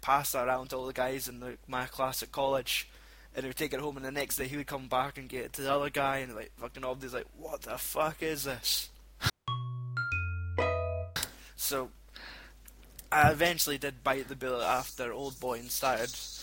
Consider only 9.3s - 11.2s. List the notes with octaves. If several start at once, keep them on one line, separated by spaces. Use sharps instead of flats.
B2 C#6
F6
F2 D#7
B4 D#5 E5